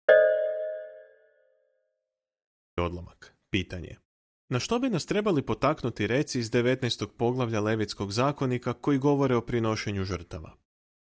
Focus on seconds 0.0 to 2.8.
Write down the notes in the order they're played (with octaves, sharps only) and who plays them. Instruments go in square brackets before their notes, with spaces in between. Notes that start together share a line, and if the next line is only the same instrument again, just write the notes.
[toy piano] A4 C5 D5 D#5